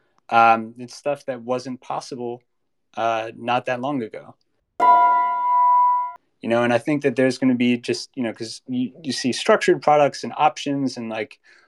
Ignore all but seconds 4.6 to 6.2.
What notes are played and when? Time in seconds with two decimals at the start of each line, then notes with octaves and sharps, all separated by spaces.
4.80 F5 B5